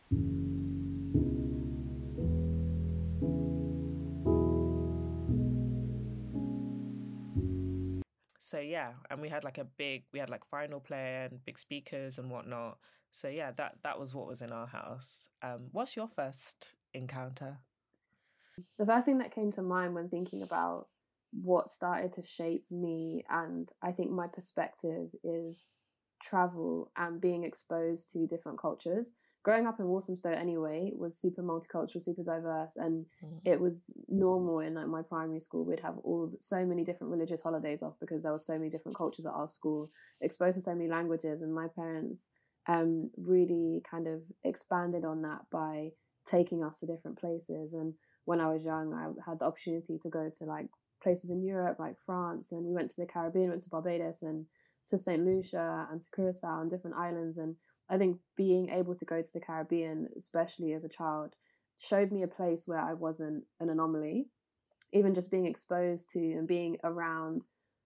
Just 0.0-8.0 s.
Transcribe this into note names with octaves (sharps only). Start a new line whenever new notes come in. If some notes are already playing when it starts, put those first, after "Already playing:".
F#1 F#2 C#3 E3
C#2 B2 G#3 E4
E1 E2 B2 B3
E2 C#3 E3
E2 B2 F#3 E4 G#4
B1 B2 G#3
B2 G#3 C#4
F#1 F#2 F#3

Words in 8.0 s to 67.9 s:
So yeah, and we had like a big, we had like vinyl player and big speakers and whatnot. So yeah, that that was what was in our house. Um, what's your first encounter? The first thing that came to mind when thinking about what started to shape me and I think my perspective is travel and being exposed to different cultures. Growing up in Walthamstow anyway was super multicultural, super diverse, and mm. it was normal in like my primary school. We'd have all so many different religious holidays off because there were so many different cultures at our school, exposed to so many languages, and my parents um, really kind of expanded on that by taking us to different places. And when I was young, I had the opportunity to go to like places in Europe, like France, and we went to the Caribbean, went to Barbados and to St. Lucia and to Curacao and different islands. And I think being able to go to the Caribbean, especially as a child, showed me a place where I wasn't an anomaly. Even just being exposed to and being around